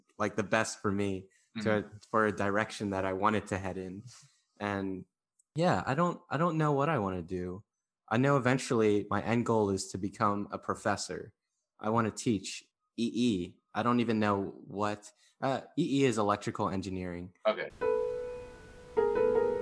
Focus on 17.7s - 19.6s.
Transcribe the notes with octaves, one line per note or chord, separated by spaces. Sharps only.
A4 B4
G#4 A#4
A4 B4
G#4 A#4